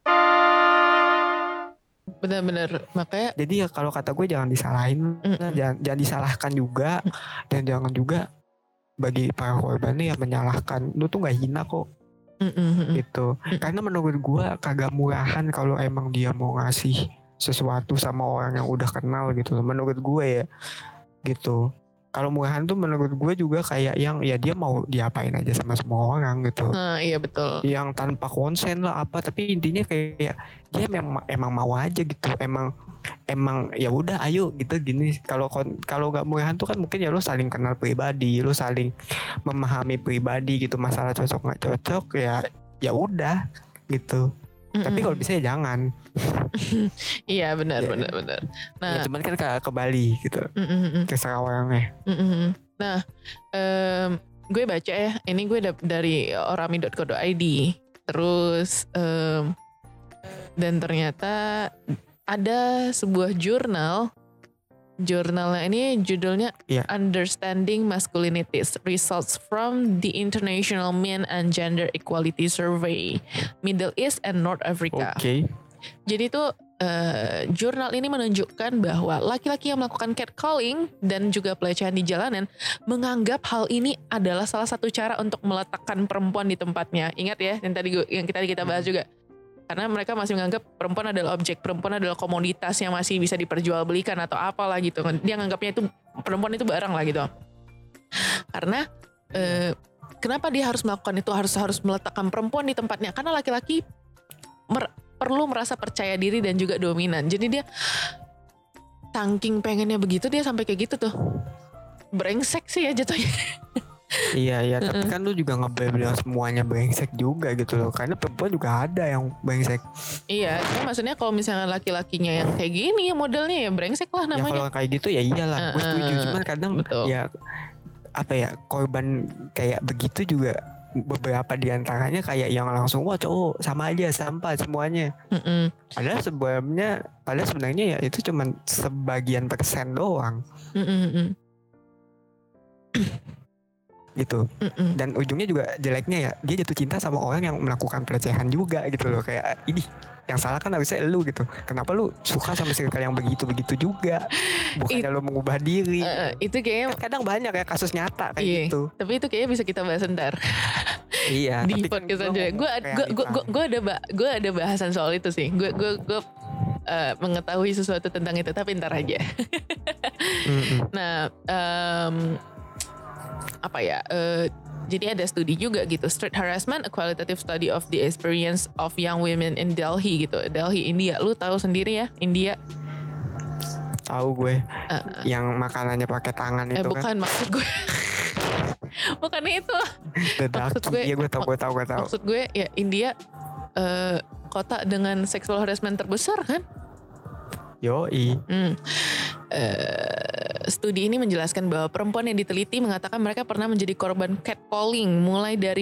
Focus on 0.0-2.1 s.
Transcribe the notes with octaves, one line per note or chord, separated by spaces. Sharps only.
D4 F4 D#5 F5